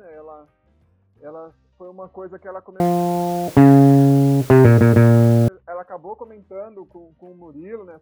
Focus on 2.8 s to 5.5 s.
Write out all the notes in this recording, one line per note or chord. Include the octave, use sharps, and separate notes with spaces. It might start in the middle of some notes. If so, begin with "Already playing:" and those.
Already playing: F3
C#3
C3
A#2
A#2
A#2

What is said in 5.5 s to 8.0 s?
ela acabou comentando com, com o Murilo, né?